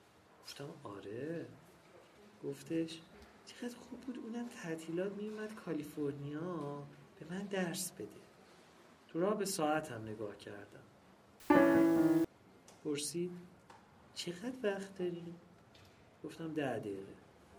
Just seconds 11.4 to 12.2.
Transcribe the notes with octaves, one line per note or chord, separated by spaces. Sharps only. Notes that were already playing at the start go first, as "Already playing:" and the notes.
D4
E3 C#4
E3
D#3